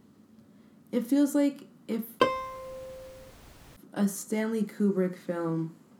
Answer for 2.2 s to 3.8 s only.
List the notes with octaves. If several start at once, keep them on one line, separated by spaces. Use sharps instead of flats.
C5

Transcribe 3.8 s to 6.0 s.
a Stanley Kubrick film